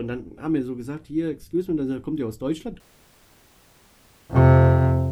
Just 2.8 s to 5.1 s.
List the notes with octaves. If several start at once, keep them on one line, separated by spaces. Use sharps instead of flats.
F2 C3